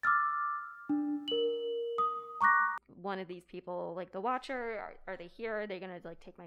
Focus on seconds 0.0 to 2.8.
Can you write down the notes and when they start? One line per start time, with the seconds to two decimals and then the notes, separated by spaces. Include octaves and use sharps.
0.03 D6 E6 F6 A6
0.89 D4
1.28 A#4 F#7
1.98 D#6
2.41 A#5 C#6 D6 F#6 A#6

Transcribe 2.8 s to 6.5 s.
one of these people like the watcher? Are, are they here? Are they gonna like take my